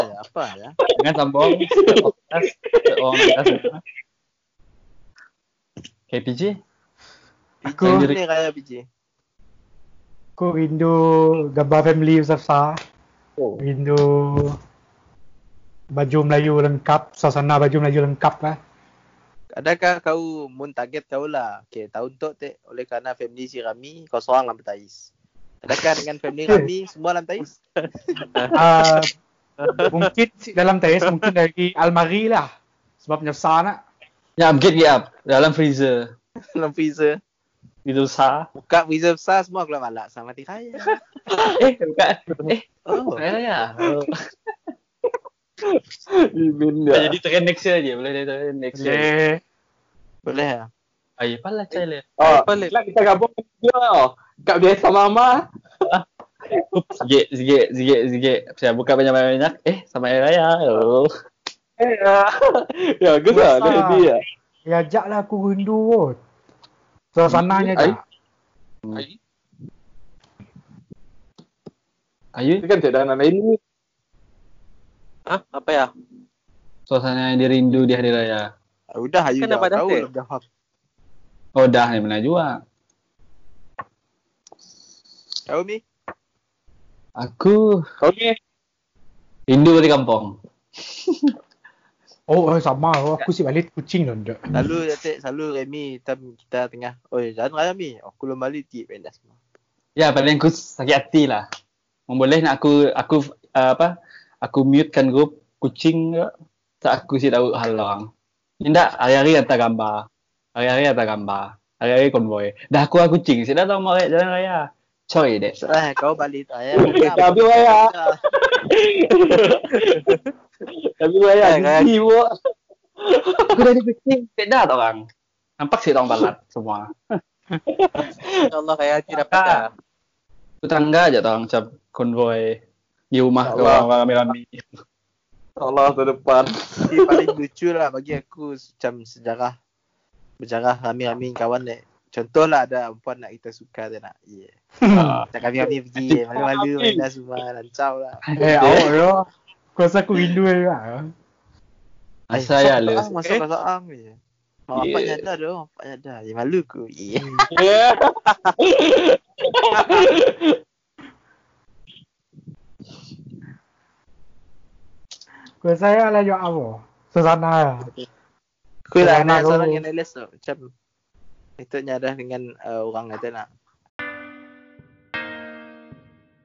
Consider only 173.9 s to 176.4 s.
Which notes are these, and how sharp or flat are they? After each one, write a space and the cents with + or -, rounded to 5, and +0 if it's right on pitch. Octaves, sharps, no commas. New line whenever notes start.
B3 +20 D4 +0
A#3 +0 D#4 +0 C5 +0